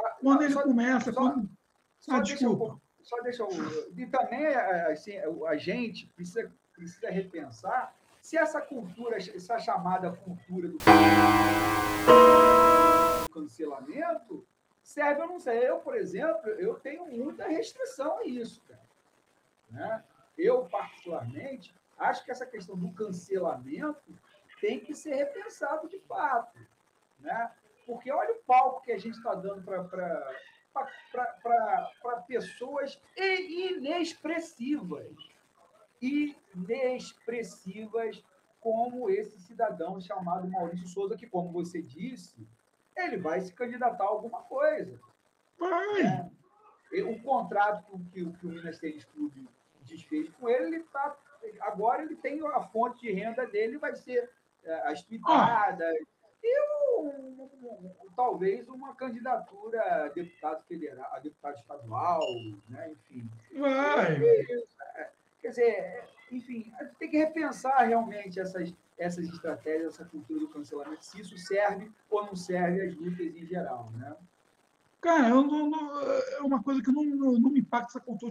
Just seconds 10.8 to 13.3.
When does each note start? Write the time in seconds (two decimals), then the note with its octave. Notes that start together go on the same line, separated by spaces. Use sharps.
10.87 G#2 E4 B4 F#5 G5
12.08 A#3 D#4 E4 B4 C6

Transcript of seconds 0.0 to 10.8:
quando ele só, começa. Só, quando... só ah, desculpa. só deixa eu. E também assim, a gente precisa, precisa repensar se essa cultura, essa chamada cultura do